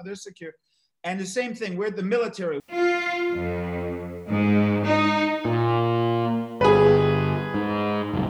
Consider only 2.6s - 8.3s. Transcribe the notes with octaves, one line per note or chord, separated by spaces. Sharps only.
F4
F2
G#2
D#4
A#2
G1 G#4 B4
G#2
F#1 C2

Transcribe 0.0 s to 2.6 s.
No, they're secure. And the same thing, we're the military.